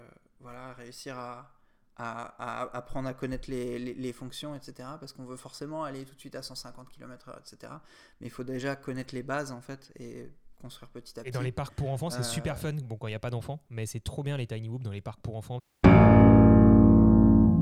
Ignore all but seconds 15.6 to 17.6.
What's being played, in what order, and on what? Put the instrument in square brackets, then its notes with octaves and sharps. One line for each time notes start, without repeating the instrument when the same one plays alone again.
[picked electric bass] A1 F#2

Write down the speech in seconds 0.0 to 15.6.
voilà, réussir à, à, apprendre à connaître les, les, fonctions, etc. Parce qu'on veut forcément aller tout de suite à 150 km/h, etc. Mais il faut déjà connaître les bases, en fait, et construire petit à petit. Et dans les parcs pour enfants, c'est super euh, fun. Bon, quand il n'y a pas d'enfants, mais c'est trop bien les tiny whoop dans les parcs pour enfants.